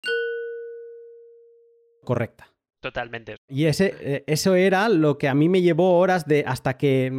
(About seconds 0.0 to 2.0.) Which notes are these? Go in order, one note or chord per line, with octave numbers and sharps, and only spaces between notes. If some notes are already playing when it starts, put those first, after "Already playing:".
A#4 F#6 F7